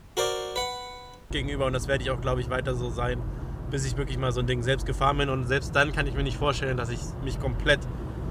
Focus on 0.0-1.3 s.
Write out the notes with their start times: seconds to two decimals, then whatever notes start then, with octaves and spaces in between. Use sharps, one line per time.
0.17 F#4 A#4 C5 D5
0.56 B4 F#5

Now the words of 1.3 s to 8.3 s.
gegenüber und das werde ich auch, glaube ich, weiter so sein bis ich wirklich mal so ein Ding selbst gefahren bin. Und selbst dann kann ich mir nicht vorstellen, dass ich mich komplett,